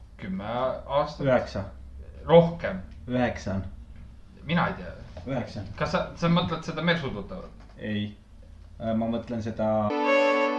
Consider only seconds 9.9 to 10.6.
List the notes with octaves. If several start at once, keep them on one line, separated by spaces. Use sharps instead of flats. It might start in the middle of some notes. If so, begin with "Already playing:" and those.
Already playing: B3 D4 A4
C#5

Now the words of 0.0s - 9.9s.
kümme aastat, üheksa, rohkem, üheksa on, mina ei tea. üheksa. kas sa, sa mõtled seda Mersu tuttavat? ei, ma mõtlen seda